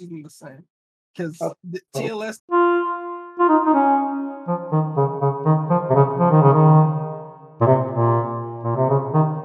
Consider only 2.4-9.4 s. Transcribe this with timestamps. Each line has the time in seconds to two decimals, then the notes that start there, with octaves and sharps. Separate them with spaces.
2.52 F4
3.39 F4
3.49 D#4
3.66 D#4
3.74 C#4
4.48 F3
4.72 D#3
4.97 C#3
5.21 C#3
5.45 D#3
5.70 F3
5.90 C3
5.95 C#3
6.19 F3
6.31 D#3
6.42 C#3
6.54 D#3
7.61 A#2
7.67 C3
7.91 A#2
8.63 A#2
8.76 C3
8.89 C#3
9.14 D#3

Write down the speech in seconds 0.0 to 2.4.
isn't the same because Oh. TLS